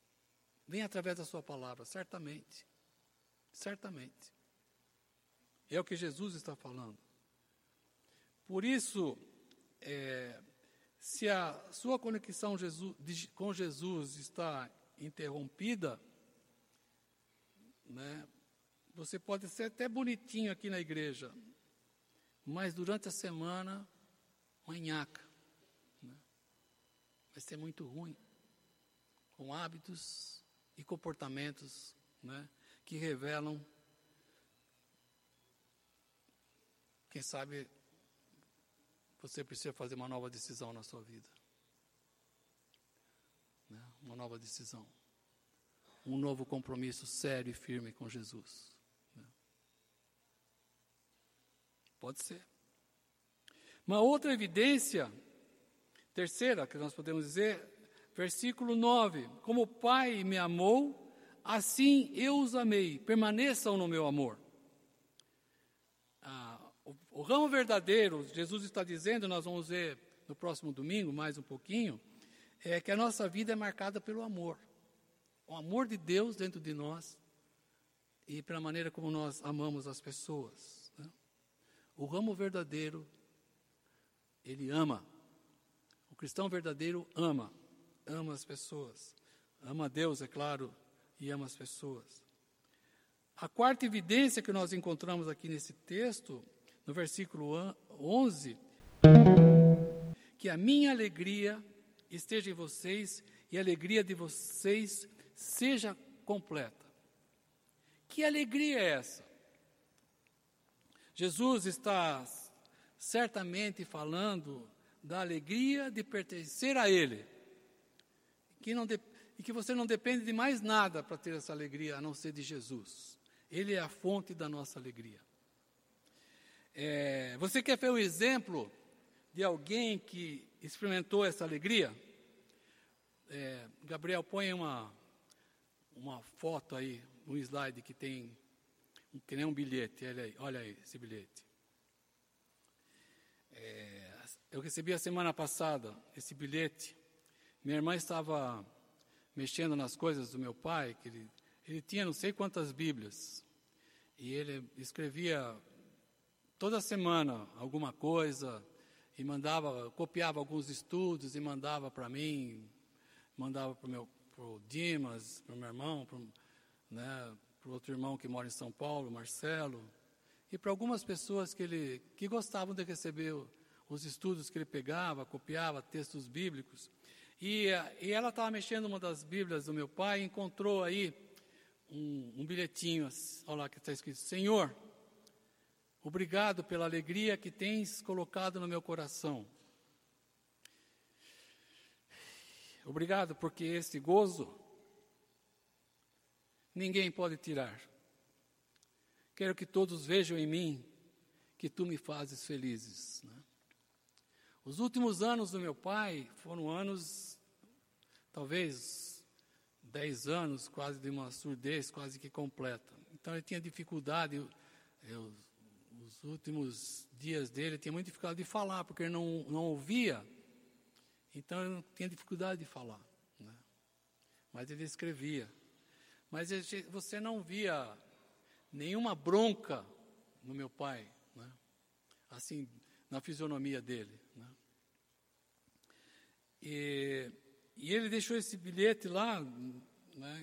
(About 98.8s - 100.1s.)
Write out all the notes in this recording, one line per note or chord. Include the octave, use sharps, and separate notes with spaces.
D#3
A#3
F#3
E3